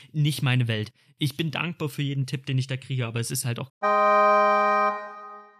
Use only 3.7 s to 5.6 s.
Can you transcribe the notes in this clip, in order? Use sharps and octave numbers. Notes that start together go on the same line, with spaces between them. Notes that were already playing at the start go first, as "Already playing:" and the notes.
G#3 D#5 G5